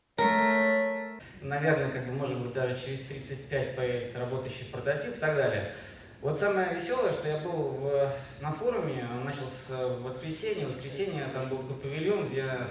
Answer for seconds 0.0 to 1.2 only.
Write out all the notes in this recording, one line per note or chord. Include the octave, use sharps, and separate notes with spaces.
A3 A#4 C#5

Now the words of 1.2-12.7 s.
Наверное, как бы, может быть, даже через 35 появится работающий прототип и так далее. Вот самое веселое, что я был в, на форуме, он начал с воскресенья. В воскресенье там был такой павильон, где